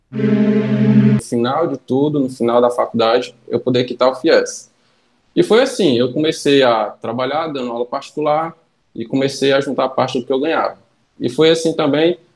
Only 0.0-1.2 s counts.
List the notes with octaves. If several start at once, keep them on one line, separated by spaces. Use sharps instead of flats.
C3 G#3 A3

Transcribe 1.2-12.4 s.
final de tudo, no final da faculdade, eu poder quitar o FIES. E foi assim, eu comecei a trabalhar dando aula particular e comecei a juntar parte do que eu ganhava. E foi assim também